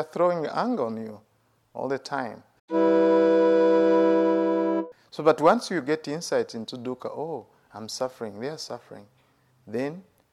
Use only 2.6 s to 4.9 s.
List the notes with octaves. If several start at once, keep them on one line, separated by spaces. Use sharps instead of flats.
G3 E4 B4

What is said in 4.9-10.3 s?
So, but once you get insight into dukkha, oh, I'm suffering. They are suffering. Then